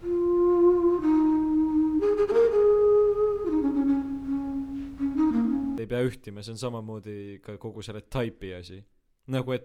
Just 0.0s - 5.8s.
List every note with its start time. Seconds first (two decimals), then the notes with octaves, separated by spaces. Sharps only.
0.02 F4
1.01 D#4
2.00 G#4
2.17 G#4
2.28 G#4
2.33 A#4
2.51 G#4
3.45 F4
3.50 D#4
3.62 C#4
3.74 C#4
3.87 C#4
4.24 C#4
4.99 C#4
5.16 D#4
5.32 A#3
5.49 C#4